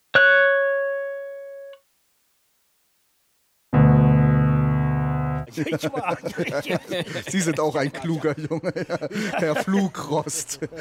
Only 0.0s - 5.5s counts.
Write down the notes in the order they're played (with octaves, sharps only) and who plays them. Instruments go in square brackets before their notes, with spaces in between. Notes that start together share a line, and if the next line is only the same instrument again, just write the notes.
[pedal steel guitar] C#5 F#6
[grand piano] D2 B2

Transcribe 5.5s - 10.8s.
Ich war, Sie sind auch ein kluger Junge. Herr Flugrost.